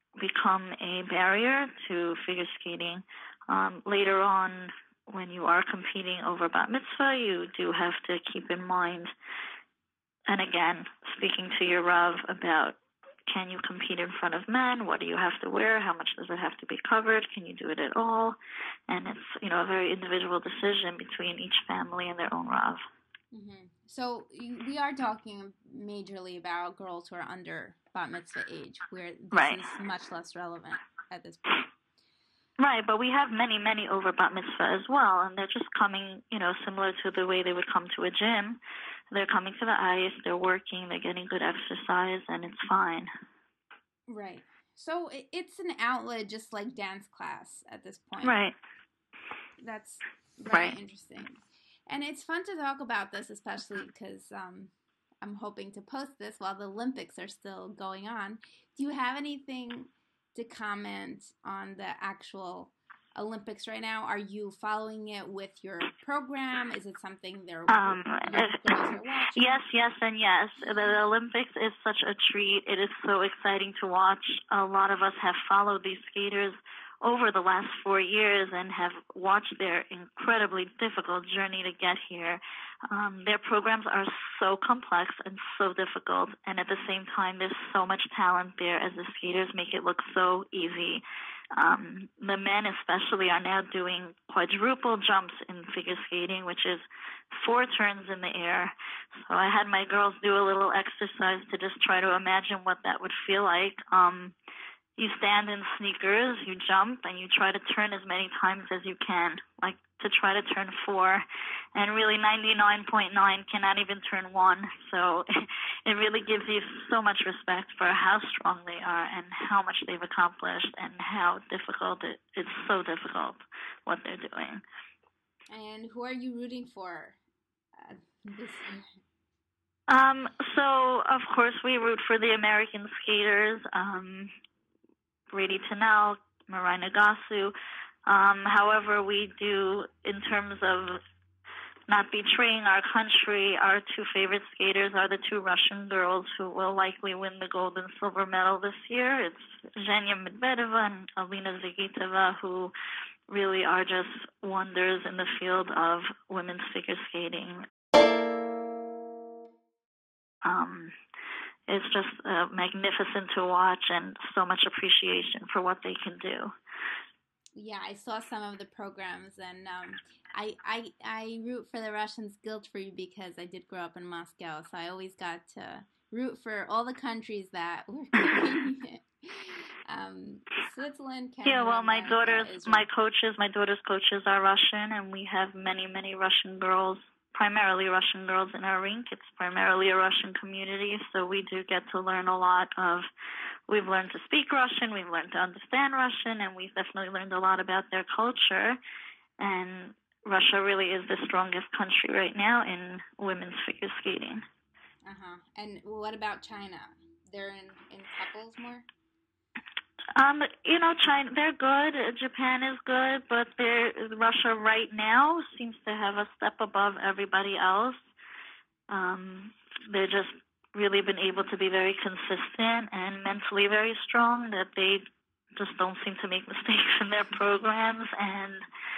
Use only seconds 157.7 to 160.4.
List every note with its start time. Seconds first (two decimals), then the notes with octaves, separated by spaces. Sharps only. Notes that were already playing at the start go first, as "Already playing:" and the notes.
157.94 A#3 E4 A4 D5